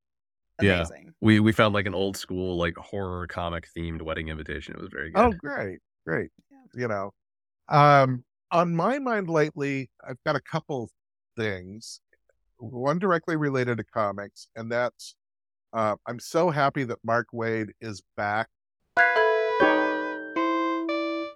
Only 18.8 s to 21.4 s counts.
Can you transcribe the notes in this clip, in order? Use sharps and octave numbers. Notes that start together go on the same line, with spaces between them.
B4 F5 F#6 G#6 B6
A4 E5 B5 G#6
D#4 G4 C#5 G6
E4 C5
D5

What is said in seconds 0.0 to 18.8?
amazing. Yeah. amazing. We we found like an old school like horror comic themed wedding invitation. It was very oh, good. Oh, great, great. Yeah. You know, um, on my mind lately, I've got a couple things. One directly related to comics, and that's uh, I'm so happy that Mark Waid is back